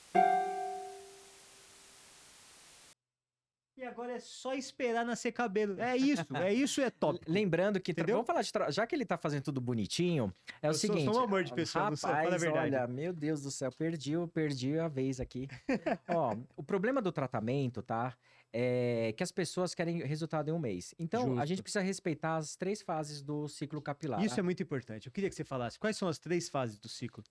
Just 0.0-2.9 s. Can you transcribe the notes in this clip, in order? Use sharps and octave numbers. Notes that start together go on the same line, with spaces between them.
G4 F5 F#5